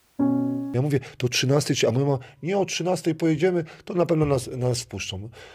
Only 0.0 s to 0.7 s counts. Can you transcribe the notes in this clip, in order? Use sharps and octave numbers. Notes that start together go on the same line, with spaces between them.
B2 C#4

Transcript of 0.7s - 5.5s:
Ja mówię, to 13.30, a moja mama, nie o 13.00 pojedziemy, to na pewno nas, nas wpuszczą.